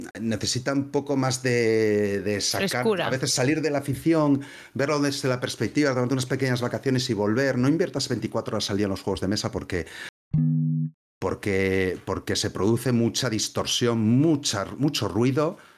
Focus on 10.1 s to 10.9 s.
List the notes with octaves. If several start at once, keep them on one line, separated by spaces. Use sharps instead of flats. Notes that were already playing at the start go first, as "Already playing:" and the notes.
D#3 B3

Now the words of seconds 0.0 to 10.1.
Necesita un poco más de, de sacar. Frescura. A veces salir de la afición, verlo desde la perspectiva, durante unas pequeñas vacaciones y volver. No inviertas 24 horas al día en los juegos de mesa porque,